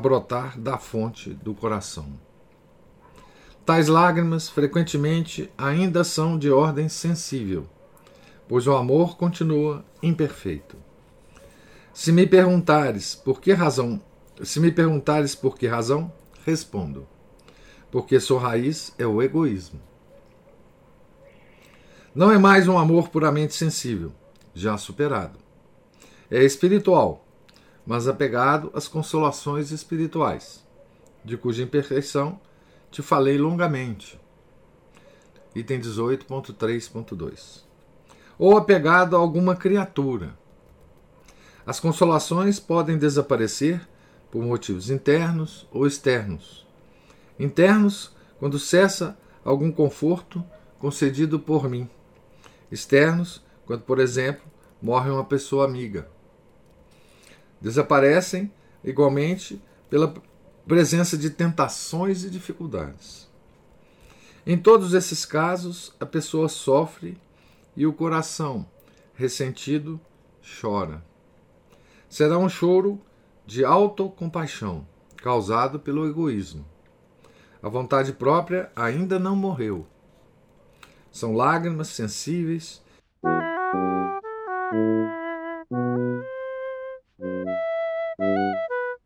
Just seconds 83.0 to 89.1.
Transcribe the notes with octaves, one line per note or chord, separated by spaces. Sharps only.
E2 F#4
E4
F#4
F#2 G4
A4
F#4
A2 E4
B2 F#4
B4
C5
F#2 C5
E5
G2 E5
F#5
E5
B4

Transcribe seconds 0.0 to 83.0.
brotar da fonte do coração. Tais lágrimas frequentemente ainda são de ordem sensível pois o amor continua imperfeito. Se me perguntares por que razão, se me perguntares por que razão, respondo: porque sua raiz é o egoísmo. Não é mais um amor puramente sensível, já superado. É espiritual, mas apegado às consolações espirituais, de cuja imperfeição te falei longamente. Item 18.3.2 ou apegado a alguma criatura. As consolações podem desaparecer por motivos internos ou externos. Internos, quando cessa algum conforto concedido por mim. Externos, quando, por exemplo, morre uma pessoa amiga. Desaparecem, igualmente, pela presença de tentações e dificuldades. Em todos esses casos, a pessoa sofre e o coração, ressentido, chora. Será um choro de autocompaixão, causado pelo egoísmo. A vontade própria ainda não morreu. São lágrimas sensíveis